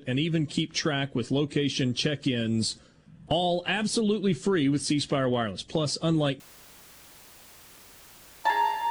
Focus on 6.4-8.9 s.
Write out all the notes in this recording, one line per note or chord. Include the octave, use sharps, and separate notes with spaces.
G#4 A5 A#5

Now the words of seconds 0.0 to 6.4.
and even keep track with location check-ins. All absolutely free with C Spire Wireless. Plus, unlike